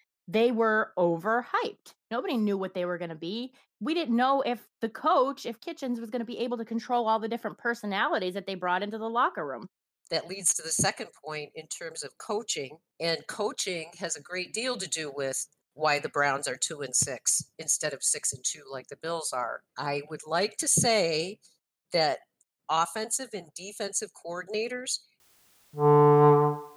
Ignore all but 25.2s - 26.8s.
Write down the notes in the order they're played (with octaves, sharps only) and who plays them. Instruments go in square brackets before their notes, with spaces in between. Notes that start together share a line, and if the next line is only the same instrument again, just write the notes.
[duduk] D3